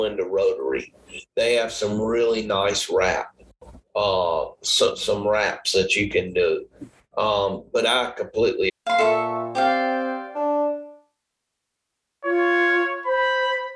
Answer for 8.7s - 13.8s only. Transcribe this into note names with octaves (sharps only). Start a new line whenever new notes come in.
F5 C6
A#2 A4 E5 C#6
C4 G4 D5 F5
D4
F4 C#5
C5 B5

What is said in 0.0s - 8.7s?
into Rotary, they have some really nice wrap, uh, so, some wraps that you can do. Um, but I completely